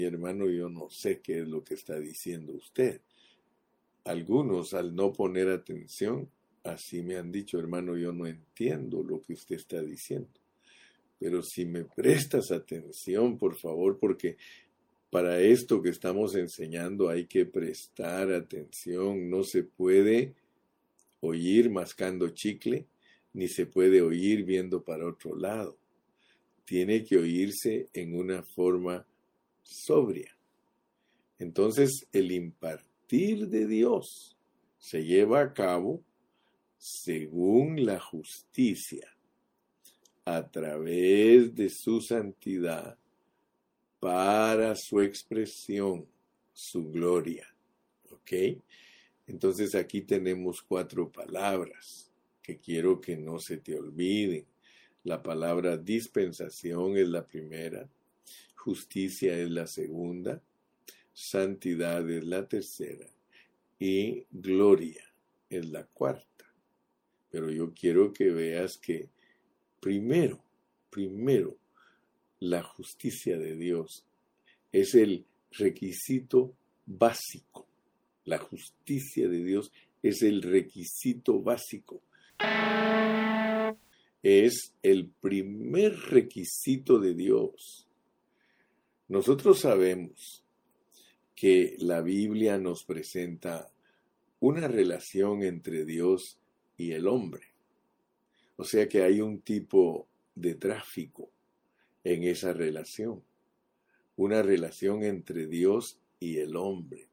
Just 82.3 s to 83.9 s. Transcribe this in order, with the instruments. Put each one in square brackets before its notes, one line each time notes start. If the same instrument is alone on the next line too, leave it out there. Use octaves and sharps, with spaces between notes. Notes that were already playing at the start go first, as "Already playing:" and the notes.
[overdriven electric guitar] A3 G#4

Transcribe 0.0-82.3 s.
hermano, yo no sé qué es lo que está diciendo usted. Algunos, al no poner atención, Así me han dicho, hermano, yo no entiendo lo que usted está diciendo. Pero si me prestas atención, por favor, porque para esto que estamos enseñando hay que prestar atención. No se puede oír mascando chicle, ni se puede oír viendo para otro lado. Tiene que oírse en una forma sobria. Entonces, el impartir de Dios se lleva a cabo según la justicia, a través de su santidad, para su expresión, su gloria. ¿Ok? Entonces aquí tenemos cuatro palabras que quiero que no se te olviden. La palabra dispensación es la primera, justicia es la segunda, santidad es la tercera y gloria es la cuarta. Pero yo quiero que veas que primero, primero, la justicia de Dios es el requisito básico. La justicia de Dios es el requisito básico.